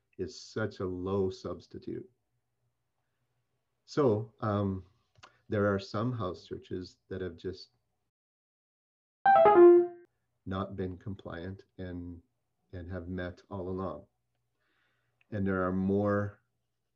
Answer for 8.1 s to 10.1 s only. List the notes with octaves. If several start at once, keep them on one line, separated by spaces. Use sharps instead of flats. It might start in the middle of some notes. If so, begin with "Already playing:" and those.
G5
E5
G#4
F4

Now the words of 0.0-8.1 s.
is such a low substitute. So um, there are some house churches that have just